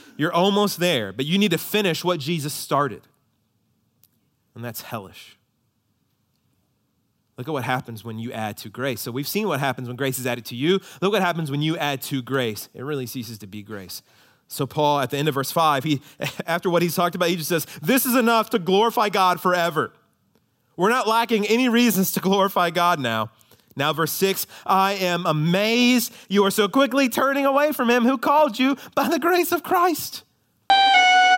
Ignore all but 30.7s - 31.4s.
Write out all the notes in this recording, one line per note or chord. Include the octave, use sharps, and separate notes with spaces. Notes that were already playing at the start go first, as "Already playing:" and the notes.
Already playing: G5
F#5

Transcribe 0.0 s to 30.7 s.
you're almost there, but you need to finish what Jesus started. And that's hellish. Look at what happens when you add to grace. So we've seen what happens when grace is added to you. Look what happens when you add to grace. It really ceases to be grace. So Paul, at the end of verse 5, he, after what he's talked about, he just says, This is enough to glorify God forever. We're not lacking any reasons to glorify God now. Now, verse 6 I am amazed you are so quickly turning away from him who called you by the grace of Christ.